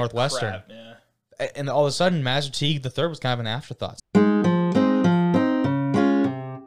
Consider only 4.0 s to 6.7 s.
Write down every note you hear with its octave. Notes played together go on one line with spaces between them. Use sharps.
G#3 D#4
F3
G#3 C4 D#4
F3
C4 D#4
C#3
G#3 C#4 F4
C3